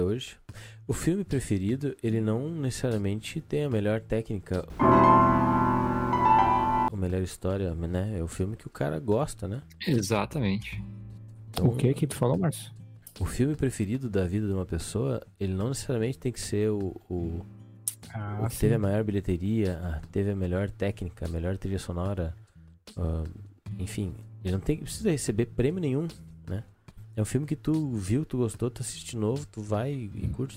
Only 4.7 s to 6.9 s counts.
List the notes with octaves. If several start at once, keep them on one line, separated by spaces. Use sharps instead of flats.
E2 B2 G3 C4 E4 C6
B5
A5 C6
B5
A5
G5 B5